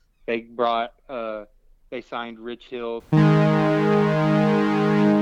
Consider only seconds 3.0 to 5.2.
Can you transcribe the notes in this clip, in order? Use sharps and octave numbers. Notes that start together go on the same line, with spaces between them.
D#3 G#3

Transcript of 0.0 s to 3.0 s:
They brought, uh, they signed Rich Hill.